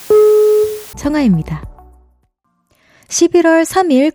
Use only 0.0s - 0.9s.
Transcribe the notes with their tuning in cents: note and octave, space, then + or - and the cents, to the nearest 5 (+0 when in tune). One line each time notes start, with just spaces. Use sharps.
G#4 +40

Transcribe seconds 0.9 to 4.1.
청아입니다. 11월 3일